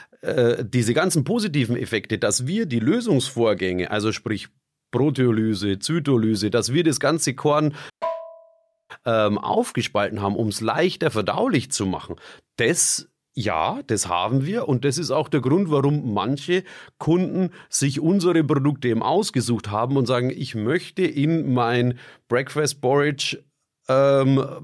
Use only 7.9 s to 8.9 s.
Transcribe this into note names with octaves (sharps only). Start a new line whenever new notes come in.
D#5 E5 B5 C6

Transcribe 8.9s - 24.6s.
ähm, aufgespalten haben, um es leichter verdaulich zu machen, das ja, das haben wir und das ist auch der Grund, warum manche Kunden sich unsere Produkte eben ausgesucht haben und sagen, ich möchte in mein Breakfast Porridge ähm,